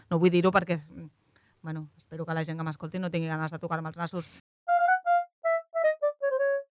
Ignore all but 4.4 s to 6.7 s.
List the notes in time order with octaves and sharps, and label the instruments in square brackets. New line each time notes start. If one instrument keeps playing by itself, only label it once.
[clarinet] F5
F5
F#5
F5
E5
E5
D#5
D5
C#5
C5
C#5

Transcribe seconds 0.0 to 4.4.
No vull dir-ho perquè... Bueno, espero que la gent que m'escolti no tingui ganes de tocar-me els nassos.